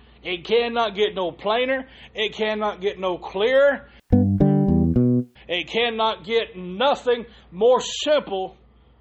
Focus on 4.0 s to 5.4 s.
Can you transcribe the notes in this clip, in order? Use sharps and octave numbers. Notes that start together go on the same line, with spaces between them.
G2 B3
D3 G3
E2
B2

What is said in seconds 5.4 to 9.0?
It cannot get nothing more simple